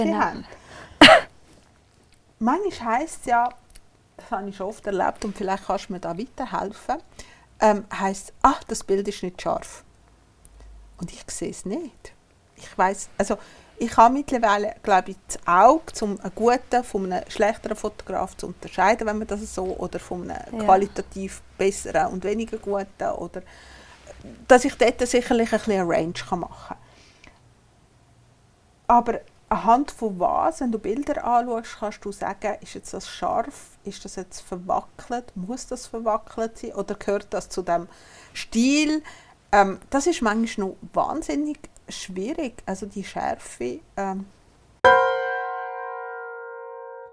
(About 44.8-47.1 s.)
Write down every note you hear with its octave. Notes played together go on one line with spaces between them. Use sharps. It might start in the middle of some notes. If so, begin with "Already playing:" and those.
A#4 C5 F#5 B5 C6 G6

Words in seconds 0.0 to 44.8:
sie haben. Manchmal heisst es ja, das habe ich schon oft erlebt und vielleicht kannst du mir da weiterhelfen, ähm, heisst, ach, das Bild ist nicht scharf. Und ich sehe es nicht. Ich weiß, also ich habe mittlerweile, glaube ich, das Auge, um einen guten von einem schlechteren Fotograf zu unterscheiden, wenn man das so, oder von einem ja. qualitativ besseren und weniger guten, oder dass ich dort sicherlich ein bisschen eine Range machen kann. Aber anhand von was, wenn du Bilder anschaust, kannst du sagen, ist jetzt das scharf, ist das jetzt verwackelt, muss das verwackelt sein oder gehört das zu dem Stil? Ähm, das ist manchmal noch wahnsinnig schwierig, also die Schärfe ähm,